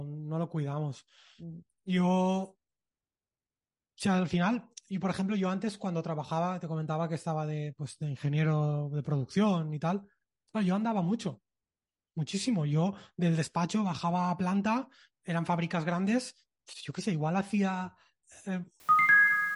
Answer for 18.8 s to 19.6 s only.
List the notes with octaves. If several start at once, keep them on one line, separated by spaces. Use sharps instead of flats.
D#6
C7
G#6